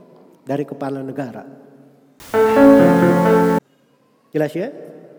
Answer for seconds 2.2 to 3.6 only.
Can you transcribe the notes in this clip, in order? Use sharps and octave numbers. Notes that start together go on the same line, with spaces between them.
A3
C#4
F3
F3
A3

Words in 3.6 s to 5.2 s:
Jelas ya?